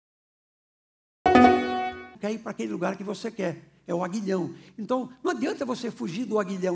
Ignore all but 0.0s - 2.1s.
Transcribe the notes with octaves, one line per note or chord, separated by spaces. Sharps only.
F#4
B3
F#4